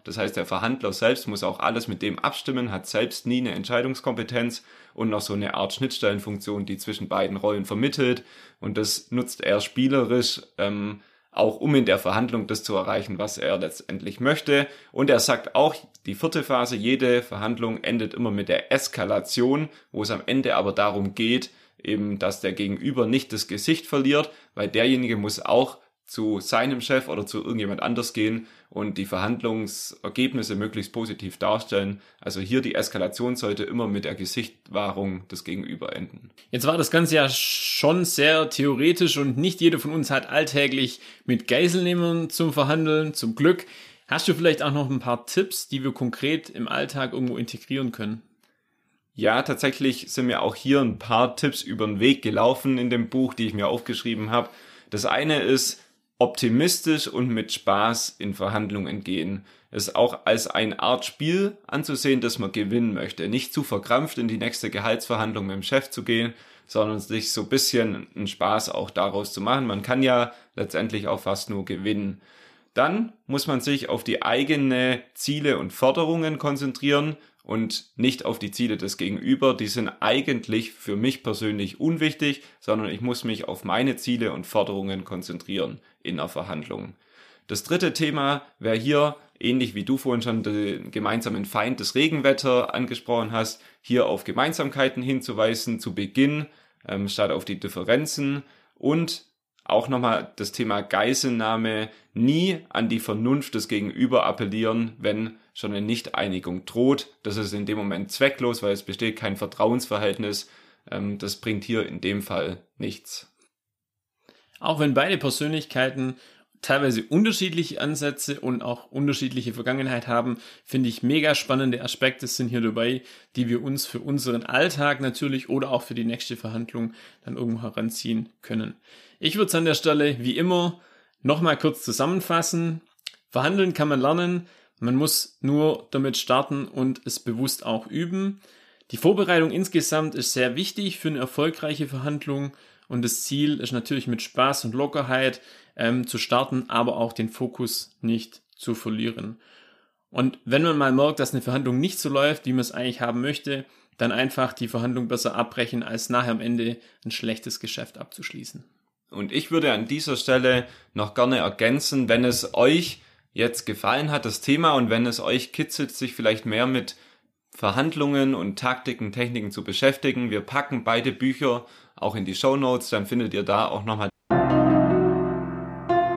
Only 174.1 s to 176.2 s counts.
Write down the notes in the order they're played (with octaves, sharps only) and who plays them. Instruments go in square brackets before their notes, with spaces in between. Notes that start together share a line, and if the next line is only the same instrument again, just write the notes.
[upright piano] C2 C3 F3 F4
D#4
E4
D#4
F#4
F4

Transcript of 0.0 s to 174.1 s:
Das heißt, der Verhandler selbst muss auch alles mit dem abstimmen, hat selbst nie eine Entscheidungskompetenz und noch so eine Art Schnittstellenfunktion, die zwischen beiden Rollen vermittelt. Und das nutzt er spielerisch. Ähm, auch um in der Verhandlung das zu erreichen, was er letztendlich möchte. Und er sagt auch, die vierte Phase, jede Verhandlung endet immer mit der Eskalation, wo es am Ende aber darum geht, eben, dass der Gegenüber nicht das Gesicht verliert, weil derjenige muss auch zu seinem Chef oder zu irgendjemand anders gehen und die Verhandlungsergebnisse möglichst positiv darstellen. Also hier die Eskalation sollte immer mit der Gesichtwahrung des Gegenüber enden. Jetzt war das Ganze ja schon sehr theoretisch und nicht jeder von uns hat alltäglich mit Geiselnehmern zum Verhandeln, zum Glück. Hast du vielleicht auch noch ein paar Tipps, die wir konkret im Alltag irgendwo integrieren können? Ja, tatsächlich sind mir auch hier ein paar Tipps über den Weg gelaufen in dem Buch, die ich mir aufgeschrieben habe. Das eine ist, optimistisch und mit Spaß in Verhandlungen gehen. Es auch als eine Art Spiel anzusehen, das man gewinnen möchte. Nicht zu verkrampft in die nächste Gehaltsverhandlung mit dem Chef zu gehen, sondern sich so ein bisschen einen Spaß auch daraus zu machen. Man kann ja letztendlich auch fast nur gewinnen. Dann muss man sich auf die eigene Ziele und Forderungen konzentrieren und nicht auf die Ziele des Gegenüber. Die sind eigentlich für mich persönlich unwichtig, sondern ich muss mich auf meine Ziele und Forderungen konzentrieren in der Verhandlung. Das dritte Thema wäre hier, ähnlich wie du vorhin schon den gemeinsamen Feind des Regenwetter angesprochen hast, hier auf Gemeinsamkeiten hinzuweisen zu Beginn, ähm, statt auf die Differenzen und auch nochmal das Thema Geiselnahme nie an die Vernunft des Gegenüber appellieren, wenn schon eine Nichteinigung droht. Das ist in dem Moment zwecklos, weil es besteht kein Vertrauensverhältnis. Ähm, das bringt hier in dem Fall nichts. Auch wenn beide Persönlichkeiten teilweise unterschiedliche Ansätze und auch unterschiedliche Vergangenheit haben, finde ich mega spannende Aspekte sind hier dabei, die wir uns für unseren Alltag natürlich oder auch für die nächste Verhandlung dann irgendwo heranziehen können. Ich würde es an der Stelle wie immer nochmal kurz zusammenfassen. Verhandeln kann man lernen, man muss nur damit starten und es bewusst auch üben. Die Vorbereitung insgesamt ist sehr wichtig für eine erfolgreiche Verhandlung und das Ziel ist natürlich mit Spaß und Lockerheit ähm, zu starten, aber auch den Fokus nicht zu verlieren. Und wenn man mal merkt, dass eine Verhandlung nicht so läuft, wie man es eigentlich haben möchte, dann einfach die Verhandlung besser abbrechen, als nachher am Ende ein schlechtes Geschäft abzuschließen. Und ich würde an dieser Stelle noch gerne ergänzen, wenn es euch jetzt gefallen hat, das Thema, und wenn es euch kitzelt, sich vielleicht mehr mit Verhandlungen und Taktiken, Techniken zu beschäftigen. Wir packen beide Bücher auch in die Show Notes, dann findet ihr da auch nochmal